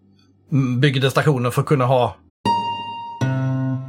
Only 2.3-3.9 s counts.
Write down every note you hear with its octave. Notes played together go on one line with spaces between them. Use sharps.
A#5
C3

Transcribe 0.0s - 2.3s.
byggde stationen för att kunna ha